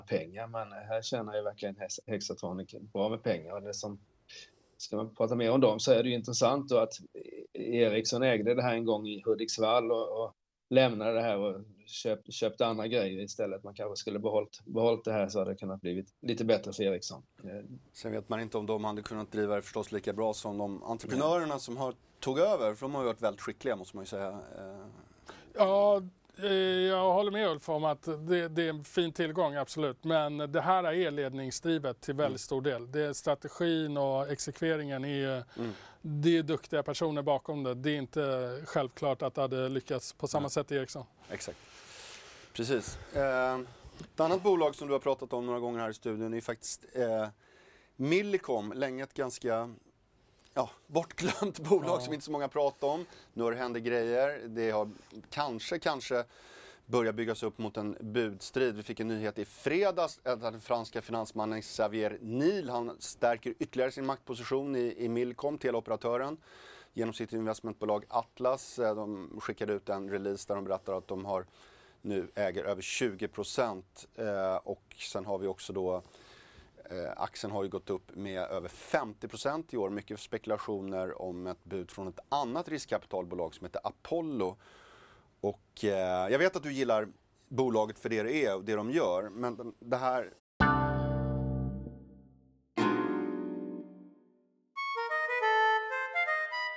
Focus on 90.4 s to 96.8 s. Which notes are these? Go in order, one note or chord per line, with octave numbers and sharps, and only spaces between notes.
C2 D3 D4 F#5
F#3 G#3 B3 D4 D#4 F4
C#6
A#4
D#5
B4
A4
C5
F5
D#5
B5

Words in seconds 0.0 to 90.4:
pengar, men här tjänar ju verkligen Hexatronic bra med pengar. Och det som, ska man prata mer om dem så är det ju intressant då att Ericsson ägde det här en gång i Hudiksvall och, och lämnade det här och köp, köpte andra grejer istället. Man kanske skulle behållit, behållit det här så hade det kunnat blivit lite bättre för Ericsson. Sen vet man inte om de hade kunnat driva det förstås lika bra som de entreprenörerna Nej. som har tog över, för de har ju varit väldigt skickliga måste man ju säga. Eh, Ja, jag håller med Ulf om att det, det, är en fin tillgång, absolut. Men det här är ledningsdrivet till väldigt stor del. Det är strategin och exekveringen är mm. Det är duktiga personer bakom det. Det är inte självklart att det hade lyckats på samma Nej. sätt i Ericsson. Exakt. Precis. Eh, ett annat bolag som du har pratat om några gånger här i studion är faktiskt eh, Millicom. Länge ett ganska ja, bortglömt bolag ja. som inte så många pratar om. Nu har det hänt grejer. Det har kanske, kanske börjat byggas upp mot en budstrid. Vi fick en nyhet i fredags att den franska finansmannen Xavier Niel, han stärker ytterligare sin maktposition i, i Milcom, teleoperatören, genom sitt investmentbolag Atlas. Eh, de skickade ut en release där de berättar att de har nu äger över 20 procent. Eh, och sen har vi också då aktien har ju gått upp med över 50% i år. Mycket spekulationer om ett bud från ett annat riskkapitalbolag som heter Apollo. Och eh, jag vet att du gillar bolaget för det det är och det de gör. Men det här,